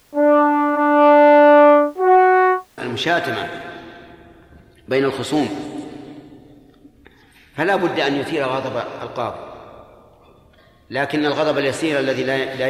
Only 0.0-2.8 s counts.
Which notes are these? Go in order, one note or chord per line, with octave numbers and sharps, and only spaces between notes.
D4
D4
F#4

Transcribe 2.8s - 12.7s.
المشاتمة بين الخصوم. فلا بد أن يثير غضب القاضي. لكن الغضب اليسير الذي لا